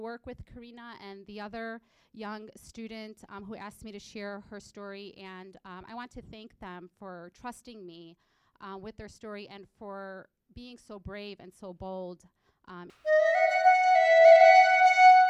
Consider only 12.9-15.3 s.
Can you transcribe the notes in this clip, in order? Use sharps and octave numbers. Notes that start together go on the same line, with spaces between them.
D#5
E5
F#5
F#5
F#5
E5
F#5
E5
F#5
F#5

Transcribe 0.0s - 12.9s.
work with Karina and the other young student um, who asked me to share her story, and um, I want to thank them for trusting me uh, with their story and for being so brave and so bold um,